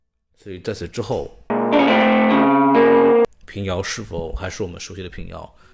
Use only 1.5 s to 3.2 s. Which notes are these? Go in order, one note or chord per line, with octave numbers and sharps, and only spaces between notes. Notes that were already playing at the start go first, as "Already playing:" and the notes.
Already playing: A#2 G#3
D4
C#4
A3 C4
C#3
A#3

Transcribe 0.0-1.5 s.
所以在此之后，